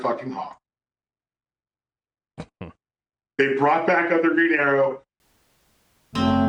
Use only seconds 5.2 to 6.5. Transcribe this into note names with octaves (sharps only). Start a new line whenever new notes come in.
F#1 F#3 A3 C4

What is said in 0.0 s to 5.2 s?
fucking Hawke. they brought back other Green Arrow